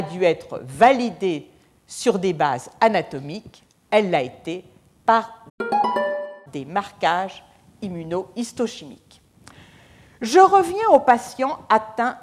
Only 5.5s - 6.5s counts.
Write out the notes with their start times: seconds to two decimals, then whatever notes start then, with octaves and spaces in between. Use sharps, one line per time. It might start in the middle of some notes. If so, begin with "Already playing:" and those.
5.60 A#4
5.72 G#5
5.84 B5
5.96 D5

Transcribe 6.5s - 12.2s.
des marquages immunohistochimiques. Je reviens aux patients atteints